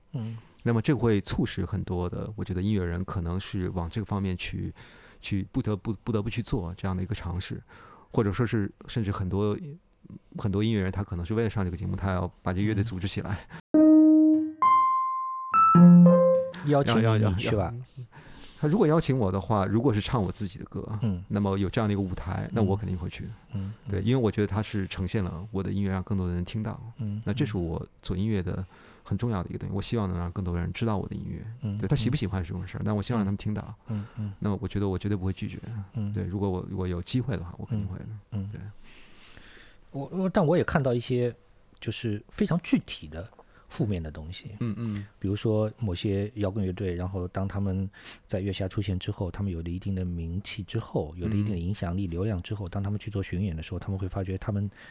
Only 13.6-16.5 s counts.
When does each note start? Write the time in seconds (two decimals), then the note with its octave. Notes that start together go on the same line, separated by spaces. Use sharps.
13.74 D#4
14.62 C6
15.54 E6
15.75 F3
16.06 C5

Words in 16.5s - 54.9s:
邀请要要你去吧。他如果邀请我的话，如果是唱我自己的歌，嗯那么有这样的一个舞台，那我肯定会去。嗯对，因为我觉得它是呈现了我的音乐，让更多的人听到。嗯，那这是我做音乐的很重要的一个东西。我希望能让更多的人知道我的音乐。嗯对他喜不喜欢是一回事儿，但我希望让他们听到。嗯嗯那么我觉得我绝对不会拒绝。嗯对，如果我如果有机会的话，我肯定会的。嗯对，我我但我也看到一些就是非常具体的负面的东西，嗯嗯。比如说某些摇滚乐队，然后当他们在月下出现之后，他们有了一定的名气之后，有了一定的影响力、流量之后，当他们去做巡演的时候，他们会发觉他们